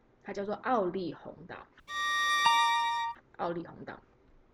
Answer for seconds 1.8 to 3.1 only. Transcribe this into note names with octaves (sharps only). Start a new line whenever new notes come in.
D6 A#6
A#5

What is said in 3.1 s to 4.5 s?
奥利洪岛。